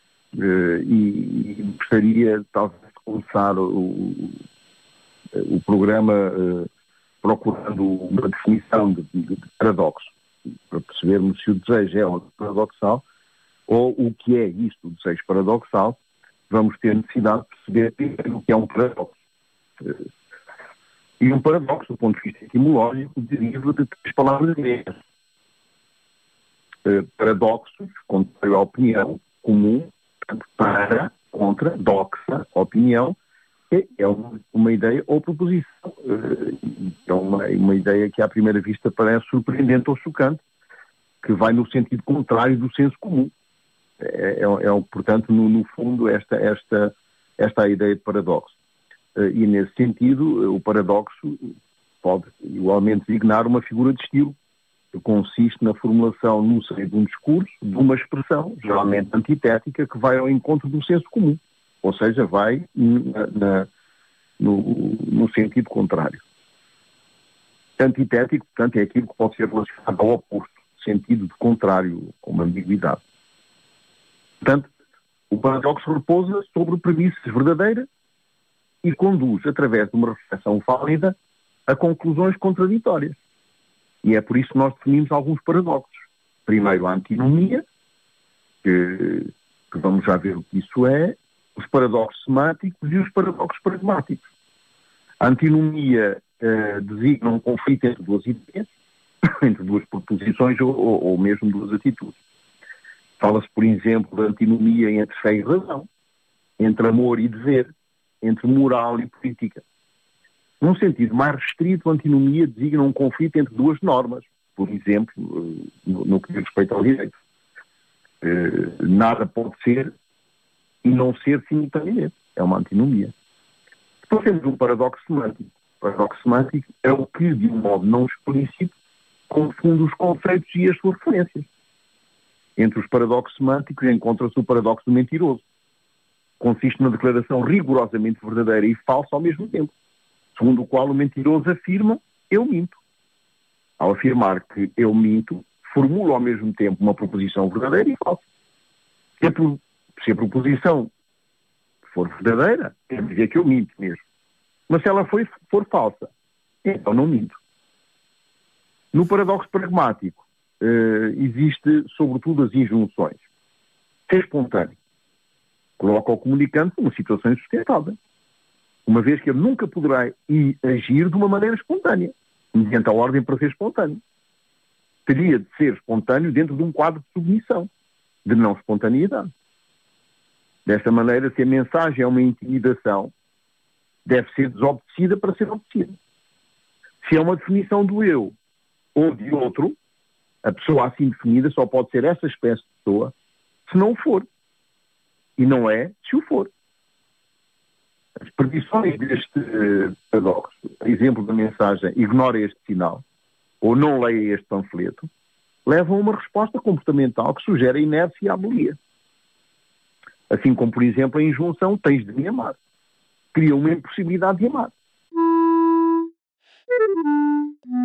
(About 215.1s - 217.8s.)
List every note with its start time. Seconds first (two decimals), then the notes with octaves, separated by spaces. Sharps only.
215.14 E4
216.70 B4
216.79 A4
216.87 G4
216.95 E4
217.03 D4
217.67 B3